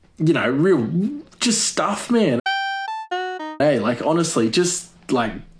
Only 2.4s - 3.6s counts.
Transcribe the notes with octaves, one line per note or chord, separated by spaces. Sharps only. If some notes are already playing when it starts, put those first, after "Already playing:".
G5
A5
F#4
D#4